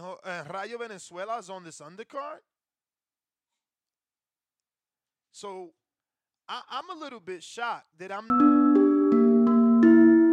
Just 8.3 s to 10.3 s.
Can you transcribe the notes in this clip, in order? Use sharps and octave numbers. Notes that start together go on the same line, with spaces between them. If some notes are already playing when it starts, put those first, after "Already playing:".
Already playing: B3 E6
D4
G4
A#3
A#3
E4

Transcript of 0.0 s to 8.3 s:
uh, Rayo Valenzuela is on this undercard? So I, I'm a little bit shocked that I'm